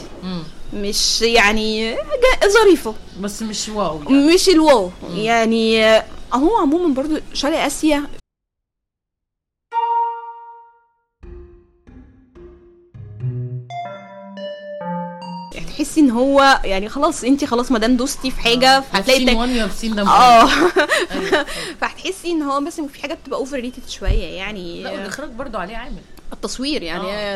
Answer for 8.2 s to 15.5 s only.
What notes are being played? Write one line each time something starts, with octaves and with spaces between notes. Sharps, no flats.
A#4 A#5 D6 F6
F4
C4
F4
G#2
B2
F5
G3
D5
F3
A#5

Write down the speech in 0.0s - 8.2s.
مم. مش يعني ظريفة. بس مش wow يعني. مش ال wow. يعني آه، هو عموما برضو شرق آسيا